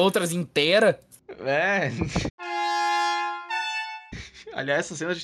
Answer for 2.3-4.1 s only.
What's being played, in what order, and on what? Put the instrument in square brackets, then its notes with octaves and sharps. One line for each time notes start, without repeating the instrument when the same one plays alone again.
[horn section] F4 G#5
F#5 A5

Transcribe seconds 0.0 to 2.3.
outras inteiras. É.